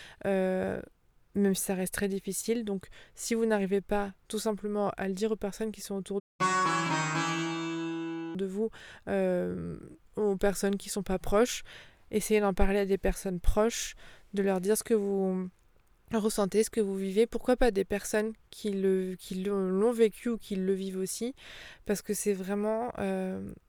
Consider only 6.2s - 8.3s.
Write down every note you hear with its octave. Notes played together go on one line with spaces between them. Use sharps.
F#3 F#4
E3 E4
E4
D#3 D#4
E3 E4